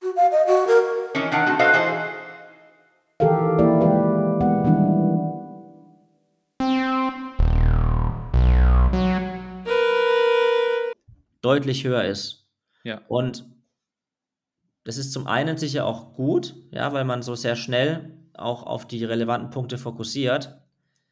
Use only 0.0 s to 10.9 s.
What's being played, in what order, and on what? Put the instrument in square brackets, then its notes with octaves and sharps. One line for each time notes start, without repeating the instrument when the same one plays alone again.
[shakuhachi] F#4
F5
D#5
F#4
A#4
[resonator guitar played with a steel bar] D#3 E3 C#4
D#3 D4 D#4 F#5
A3 C4 F#4
F#4 A4 B4 C5 D#5 F5
E3 D#4 G#4 C5
[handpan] D#3 E3 G4 A4 A#4 F5
F3 A#3 E4 G4 D5
C#3 E3 G#3 G4 B4
G#3 B3 F#5
D#3 E3 G3 D4 E4
[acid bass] C4
D#1
B1
F#3
[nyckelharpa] A#4 B4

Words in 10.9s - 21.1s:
deutlich höher ist. Ja. Und das ist zum einen sicher auch gut, ja, weil man so sehr schnell auch auf die relevanten Punkte fokussiert.